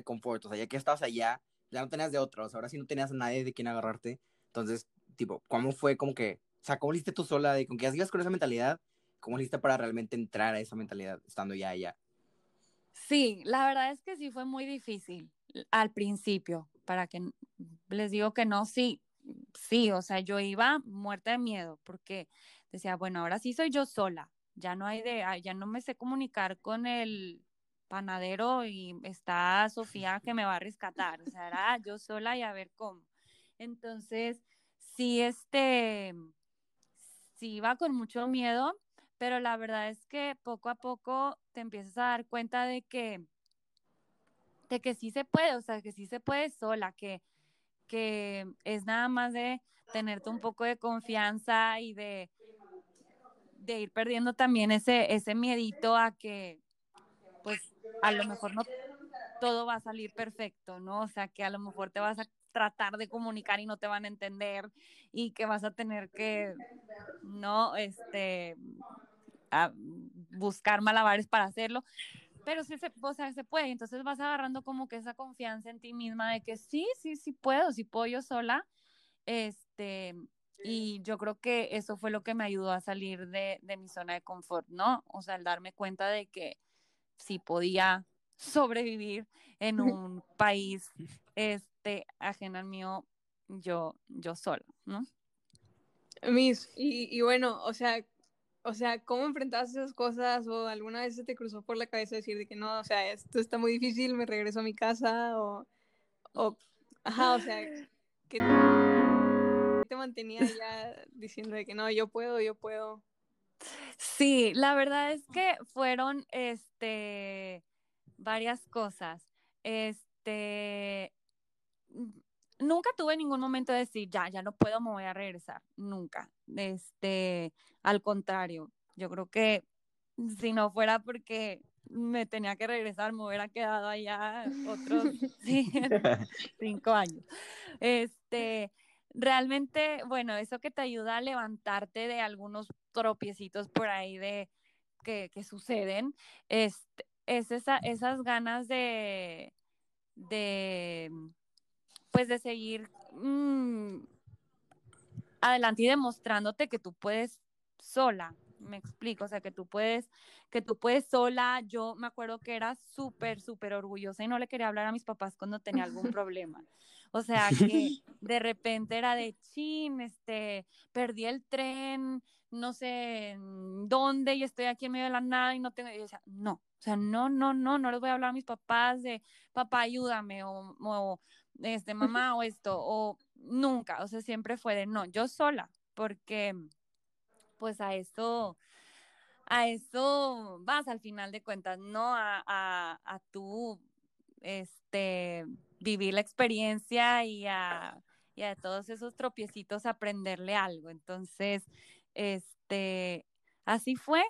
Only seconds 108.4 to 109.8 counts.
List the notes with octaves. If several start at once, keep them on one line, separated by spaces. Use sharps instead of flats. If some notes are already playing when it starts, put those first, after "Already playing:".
Already playing: G#2 G#3 B3 F4
C#4
G#2 G#3 B3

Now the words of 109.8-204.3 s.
te mantenía ya diciendo de que no, yo puedo, yo puedo? Sí, la verdad es que fueron este varias cosas. Este nunca tuve ningún momento de decir, ya, ya no puedo, me voy a regresar. Nunca. Este, al contrario, yo creo que si no fuera porque me tenía que regresar, me hubiera quedado allá otros cinco años. Este, realmente, bueno, eso que te ayuda a levantarte de algunos tropiecitos por ahí de que, que suceden, es, es esa, esas ganas de, de, pues de seguir mmm, adelante y demostrándote que tú puedes sola, me explico, o sea, que tú puedes, que tú puedes sola, yo me acuerdo que era súper, súper orgullosa y no le quería hablar a mis papás cuando tenía algún problema, o sea, que de repente era de chin, este, perdí el tren, no sé dónde y estoy aquí en medio de la nada y no tengo, y decía, no, o sea, no, no, no, no les voy a hablar a mis papás de, papá, ayúdame, o, o este, mamá, o esto, o nunca, o sea, siempre fue de, no, yo sola, porque pues a eso, a eso vas al final de cuentas, ¿no? A, a, a tú, este, vivir la experiencia y a, y a todos esos tropiecitos aprenderle algo. Entonces, este, así fue,